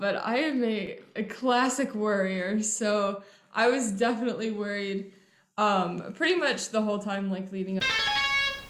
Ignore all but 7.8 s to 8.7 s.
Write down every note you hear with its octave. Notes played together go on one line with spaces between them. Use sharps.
C5
A4
C#5
G#5
C#5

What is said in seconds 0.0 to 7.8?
but I am a, a classic worrier, so I was definitely worried um pretty much the whole time like leading